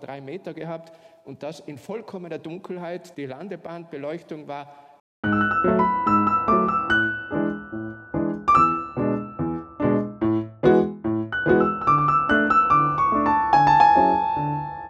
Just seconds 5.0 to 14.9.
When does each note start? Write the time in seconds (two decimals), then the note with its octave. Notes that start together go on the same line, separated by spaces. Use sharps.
5.24 G#2 F#6
5.32 E6
5.41 F#6
5.51 E6
5.64 F#3 A3
5.79 B5
6.06 G#2 E6
6.27 E6
6.48 F#3 A3 D6
6.68 E6
6.89 A2 F#6
7.31 E3 G#3 D4 G#4
7.72 A2
8.14 E3 G#3 D4 G#4
8.48 D6
8.55 E2 E6
8.97 B2 G#3 D4
9.39 E2
9.80 B2 G#3 D4
10.21 A2
10.63 E3 G#3 B3 F#4
11.04 A2
11.32 F#6
11.46 E3 G#3 B3 F#4
11.60 E6
11.81 E6
11.87 D3 D6
11.98 D6
12.08 E6
12.29 A3 D4 F#6
12.50 E6
12.70 D3 D6
12.98 C#6
13.12 A3 D4
13.26 A5
13.53 D3 G#5
13.67 A5
13.80 G#5
13.95 F#3 C#4 E4 G#4
14.36 D3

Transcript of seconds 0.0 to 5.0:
drei Meter gehabt und das in vollkommener Dunkelheit. Die Landebahnbeleuchtung war